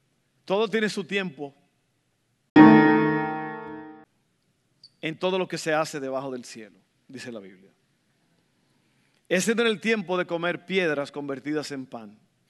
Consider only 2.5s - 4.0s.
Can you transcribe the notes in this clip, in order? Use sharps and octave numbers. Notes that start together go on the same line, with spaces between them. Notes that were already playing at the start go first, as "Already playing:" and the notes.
D#3 A3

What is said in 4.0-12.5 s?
en todo lo que se hace debajo del cielo, dice la Biblia. Ese no era el tiempo de comer piedras convertidas en pan.